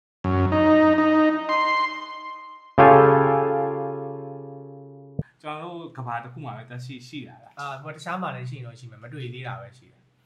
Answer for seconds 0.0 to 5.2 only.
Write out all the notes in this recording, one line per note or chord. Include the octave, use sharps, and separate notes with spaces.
F#2
D#4
D#4
C6
C#3 F4 G4 A4 F5 G#5